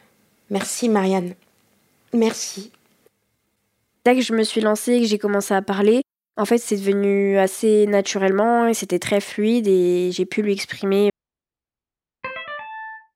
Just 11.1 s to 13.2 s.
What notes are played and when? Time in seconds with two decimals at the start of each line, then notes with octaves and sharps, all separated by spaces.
12.24 C5
12.36 E5
12.48 D5
12.59 A5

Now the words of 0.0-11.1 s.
Merci Marianne, merci. Dès que je me suis lancée et que j'ai commencé à parler, en fait, c'est devenu assez naturellement et c'était très fluide et j'ai pu lui exprimer